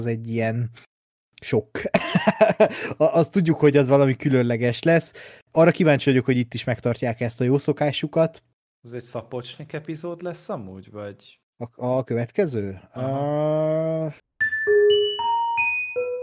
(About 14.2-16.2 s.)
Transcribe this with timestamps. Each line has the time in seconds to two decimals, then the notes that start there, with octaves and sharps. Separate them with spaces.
14.41 A6
14.67 G#4
14.90 F#7
15.19 A#5
15.57 D#7
15.96 B4